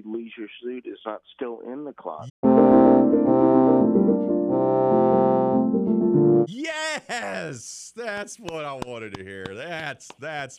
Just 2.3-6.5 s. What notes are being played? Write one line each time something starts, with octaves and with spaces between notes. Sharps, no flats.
C3 A3 C4
A#3 D4
C4 E4
A#3 D4
A#3 D4
C3 C4 E4
C4 E4
C4 E4
A#3 D4
F3 A3
G3 A#3
A#3 D4
D4 F4
C3 C4 E4
F3 A3
G3 A#3
A3 C4
G3 A#3
F3 A3
F3 A3
A#2 D3 F3